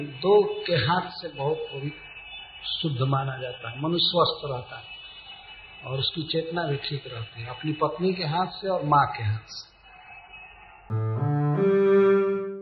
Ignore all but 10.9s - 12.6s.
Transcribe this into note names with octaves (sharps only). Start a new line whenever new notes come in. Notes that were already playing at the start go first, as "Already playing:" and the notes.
Already playing: A2
D3
G3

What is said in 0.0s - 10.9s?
दो के हाथ से बहुत शुद्ध माना जाता है, मनुष्य स्वस्थ रहता है और उसकी चेतना भी ठीक रहती है, अपनी पत्नी के हाथ से और माँ के हाथ से।